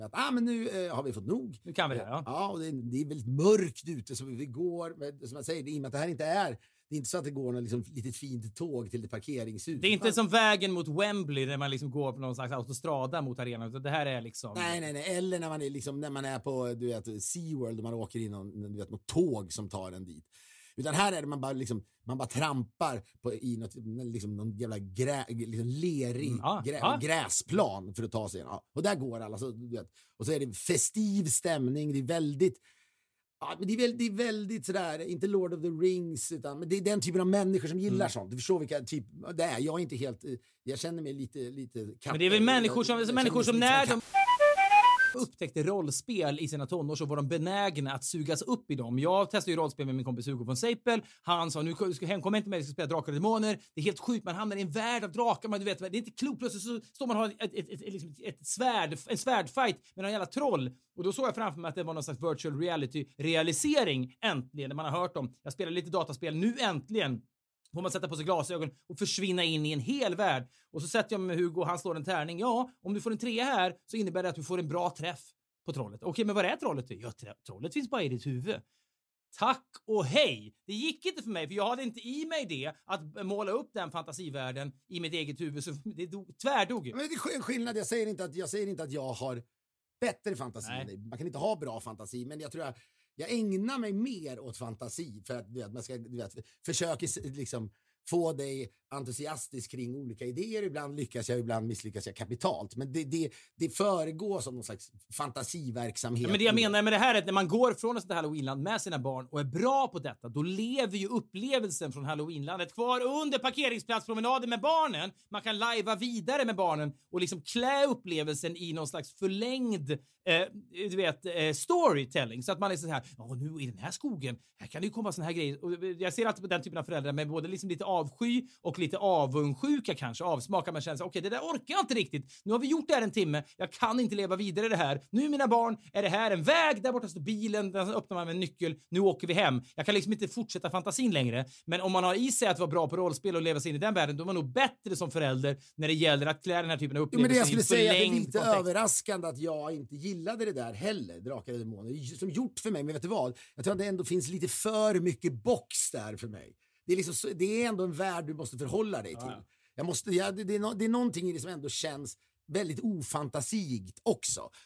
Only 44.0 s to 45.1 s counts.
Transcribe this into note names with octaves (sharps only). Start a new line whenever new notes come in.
G5
B5
D5
G5
G#5
B5
G6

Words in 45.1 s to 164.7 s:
de upptäckte rollspel i sina tonår så var de benägna att sugas upp i dem. Jag testade ju rollspel med min kompis Hugo von Seipel. Han sa nu ska du hem, kom inte med, vi ska spela Drakar och Demoner. Det är helt sjukt, man hamnar i en värld av drakar. Man, du vet, det är inte klokt. Plötsligt så står man och har ett, ett, ett, ett, liksom ett svärd, en svärdfight med någon jävla troll. Och då såg jag framför mig att det var någon slags virtual reality-realisering äntligen, När man har hört om. Jag spelar lite dataspel, nu äntligen får man sätta på sig glasögon och försvinna in i en hel värld. Och så sätter jag mig med Hugo och han slår en tärning. Ja, om du får en trea här så innebär det att du får en bra träff på trollet. Okej, men vad är trollet? Ja, trollet finns bara i ditt huvud. Tack och hej! Det gick inte för mig, för jag hade inte i mig det att måla upp den fantasivärlden i mitt eget huvud, så det dog, tvärdog. Men det är en skillnad, jag säger inte att jag, säger inte att jag har bättre fantasi än dig. Man kan inte ha bra fantasi, men jag tror jag, jag ägnar mig mer åt fantasi för att du vet, man ska, du vet, försöker liksom få dig entusiastisk kring olika idéer. Ibland lyckas jag, ibland misslyckas jag kapitalt. Men det, det, det föregås av någon slags fantasiverksamhet. Ja, men det jag menar med det här är att när man går från ett sånt här halloweenland med sina barn och är bra på detta, då lever ju upplevelsen från halloweenlandet kvar under parkeringsplatspromenaden med barnen. Man kan lajva vidare med barnen och liksom klä upplevelsen i någon slags förlängd, eh, du vet, eh, storytelling. Så att man är så här, ja nu i den här skogen, här kan det ju komma såna här grejer. Och jag ser alltid på den typen av föräldrar med både liksom lite avsky och lite avundsjuka kanske, avsmakar. Man känner okej, okay, det där orkar jag inte riktigt. Nu har vi gjort det här en timme. Jag kan inte leva vidare i det här. Nu mina barn är det här en väg. Där borta står bilen. Den öppnar man med en nyckel. Nu åker vi hem. Jag kan liksom inte fortsätta fantasin längre. Men om man har i sig att vara bra på rollspel och leva sig in i den världen, då är man nog bättre som förälder när det gäller att klä den här typen av upplevelser ja, men det jag skulle säga det är lite kontext. överraskande att jag inte gillade det där heller, Drakar och Demoner. Som gjort för mig, men vet du vad? Jag tror att det ändå finns lite för mycket box där för mig. Det är, liksom, det är ändå en värld du måste förhålla dig till. Jag måste, ja, det, det, är no, det är någonting i det som ändå känns väldigt ofantasigt också.